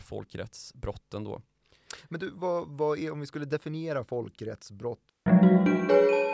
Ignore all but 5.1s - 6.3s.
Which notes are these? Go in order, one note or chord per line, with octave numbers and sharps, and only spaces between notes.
F3 F#3 G#3
F#4
D4 F#4 D7
G#4 B4 C#5 G#5
A5 D#7